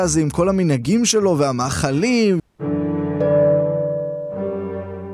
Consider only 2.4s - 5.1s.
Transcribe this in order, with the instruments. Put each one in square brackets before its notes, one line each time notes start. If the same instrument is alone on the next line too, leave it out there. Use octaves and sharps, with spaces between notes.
[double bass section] F#2 D3 E3
[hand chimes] B4 D5
[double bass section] F#2 G3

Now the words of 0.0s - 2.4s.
הזה עם כל המנהגים שלו והמאכלים